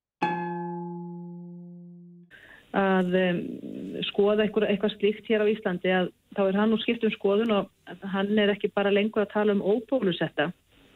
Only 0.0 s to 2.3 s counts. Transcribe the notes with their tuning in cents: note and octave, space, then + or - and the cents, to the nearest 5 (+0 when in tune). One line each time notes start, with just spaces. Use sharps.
F3 +0 G#5 +45